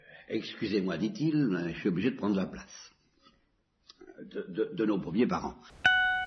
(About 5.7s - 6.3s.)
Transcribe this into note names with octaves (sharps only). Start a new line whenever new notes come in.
F#5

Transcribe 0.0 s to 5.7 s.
excusez-moi, dit-il, je suis obligé de prendre la place de, de nos premiers parents.